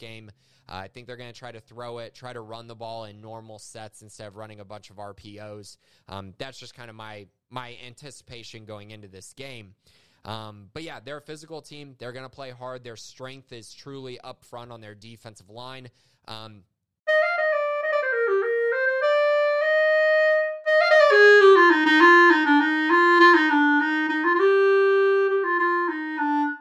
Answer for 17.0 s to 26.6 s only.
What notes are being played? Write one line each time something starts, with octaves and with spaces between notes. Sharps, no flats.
D#5
F5
D#5
D5
D#5
D5
C5
A#4
G4
A#4
C5
C5
D5
D#5
D#5
F5
D#5
D5
G#4
G4
F4
D#4
D#4
F4
D#4
D4
D#4
F4
F4
D#4
D4
D#4
D#4
F4
F4
G4
G4
F4
F4
D#4
D4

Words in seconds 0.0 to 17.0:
game. Uh, I think they're going to try to throw it, try to run the ball in normal sets instead of running a bunch of RPOs. Um, that's just kind of my my anticipation going into this game. Um, but yeah, they're a physical team. They're going to play hard. Their strength is truly up front on their defensive line. Um,